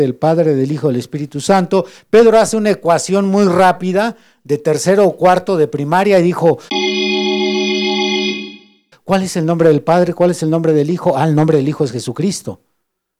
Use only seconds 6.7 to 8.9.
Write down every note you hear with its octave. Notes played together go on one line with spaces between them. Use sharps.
G#3 D4 F#4 G#5